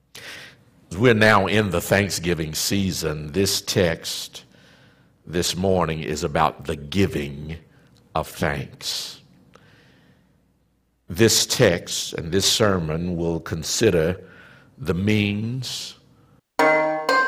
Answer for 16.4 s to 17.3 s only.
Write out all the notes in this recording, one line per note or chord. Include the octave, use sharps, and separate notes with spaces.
D#3
C5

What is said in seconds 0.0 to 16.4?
We're now in the Thanksgiving season. This text this morning is about the giving of thanks. This text and this sermon will consider the means,